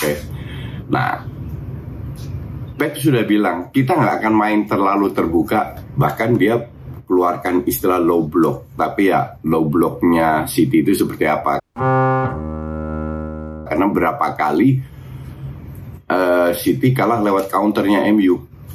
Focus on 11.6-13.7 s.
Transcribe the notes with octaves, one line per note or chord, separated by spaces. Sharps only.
C3
D#2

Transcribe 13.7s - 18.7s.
Karena berapa kali uh, City kalah lewat counternya MU